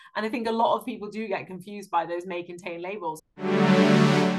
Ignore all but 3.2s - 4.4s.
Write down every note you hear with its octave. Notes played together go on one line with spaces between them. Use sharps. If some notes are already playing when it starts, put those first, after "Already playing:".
D3 F#3 G3 A3